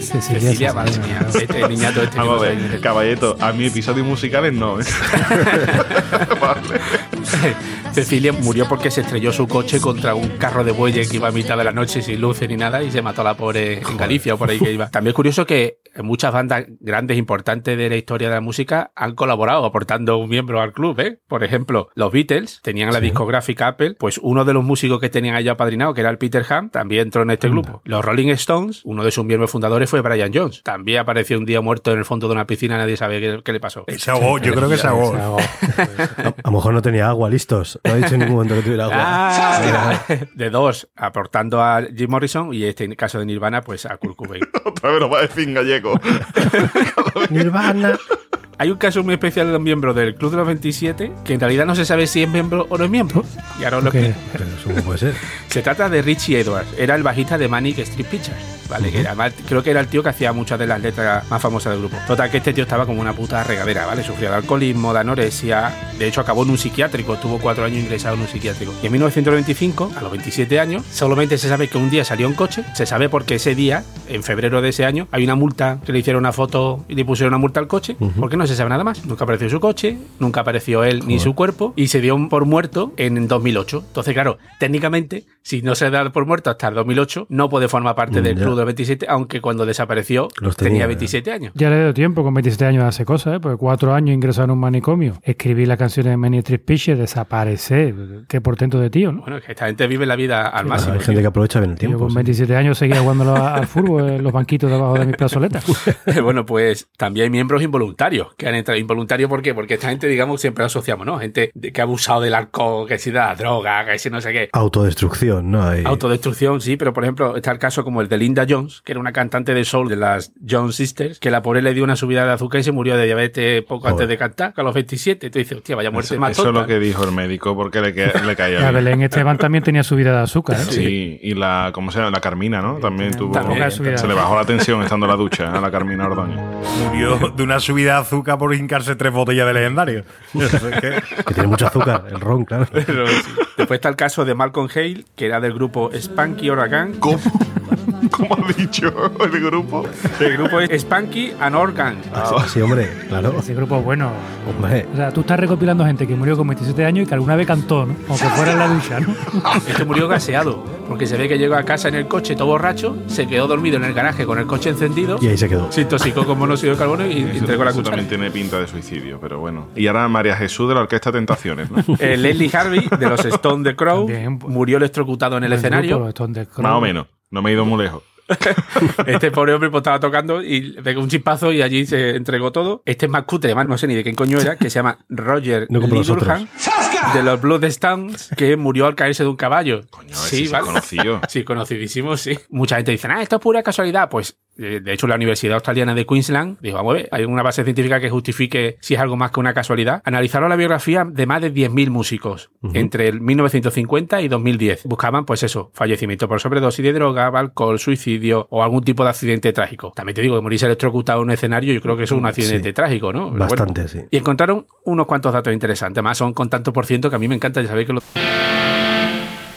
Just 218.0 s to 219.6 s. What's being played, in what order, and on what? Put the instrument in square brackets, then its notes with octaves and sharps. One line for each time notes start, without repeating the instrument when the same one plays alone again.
[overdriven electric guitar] F3 A3